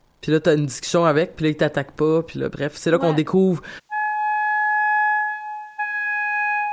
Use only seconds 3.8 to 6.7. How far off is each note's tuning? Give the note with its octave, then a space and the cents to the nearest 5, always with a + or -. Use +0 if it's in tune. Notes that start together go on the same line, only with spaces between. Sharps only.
G#5 +30
G#5 +5